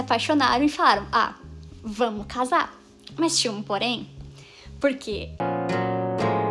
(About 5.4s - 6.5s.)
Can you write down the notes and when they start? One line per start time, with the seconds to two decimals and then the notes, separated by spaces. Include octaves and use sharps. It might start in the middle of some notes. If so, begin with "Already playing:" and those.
Already playing: A#2 F3 B3 C#4
5.69 A#2 F#3
6.18 A2 F3 G#3 A#3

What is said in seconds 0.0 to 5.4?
apaixonaram e falaram: ah, vamos casar. Mas tinha um porém, porque